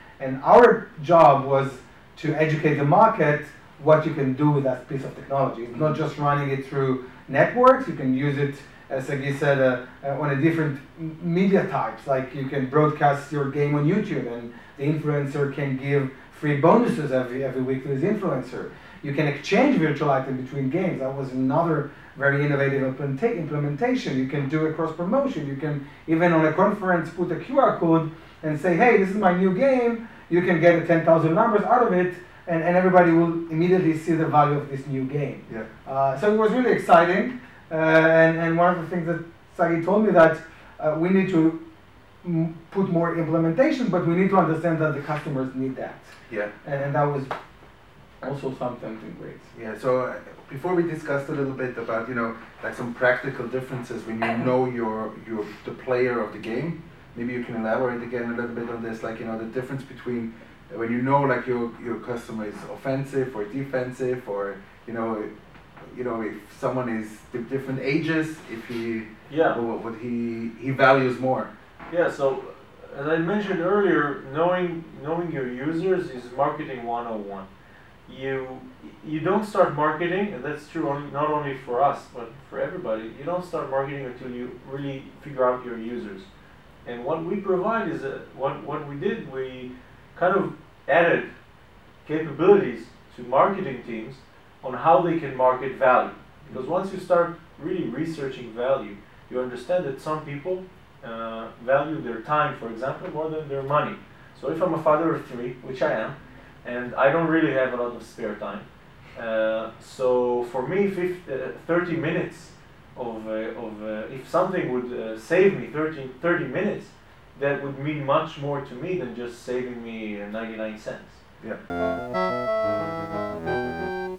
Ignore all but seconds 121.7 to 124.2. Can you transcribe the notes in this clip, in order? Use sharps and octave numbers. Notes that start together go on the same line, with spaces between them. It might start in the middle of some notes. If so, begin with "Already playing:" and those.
Already playing: F2 F5
A3
B2
F#3 E5
B2
A3
G#2
E3
G#2
G#3
E2
B2 G5
E2
F#3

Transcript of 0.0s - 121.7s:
And our job was to educate the market what you can do with that piece of technology. It's not just running it through networks. You can use it, as Sagi said, uh, uh, on a different media types. Like you can broadcast your game on YouTube, and the influencer can give free bonuses every every week to his influencer. You can exchange virtual items between games. That was another very innovative implementation. You can do a cross promotion. You can even on a conference put a QR code and say, "Hey, this is my new game. You can get 10,000 numbers out of it." and, and everybody will immediately see the value of this new game. Yeah. Uh, so it was really exciting, uh, and, and one of the things that Sagi told me that uh, we need to m- put more implementation, but we need to understand that the customers need that. Yeah. And, and that was also something great. Yeah. So uh, before we discussed a little bit about you know like some practical differences when you know your your the player of the game. Maybe you can elaborate again a little bit on this, like you know the difference between when you know like your your customer is offensive or defensive or you know you know if someone is different ages if he yeah what, what he he values more yeah so as i mentioned earlier knowing knowing your users is marketing 101 you you don't start marketing and that's true only, not only for us but for everybody you don't start marketing until you really figure out your users and what we provide is a, what what we did we kind of added capabilities to marketing teams on how they can market value. Because once you start really researching value, you understand that some people uh, value their time, for example, more than their money. So if I'm a father of three, which I am, and I don't really have a lot of spare time, uh, so for me, 50, uh, 30 minutes of, uh, of uh, if something would uh, save me 30, 30 minutes, that would mean much more to me than just saving me 99 cents. Yeah.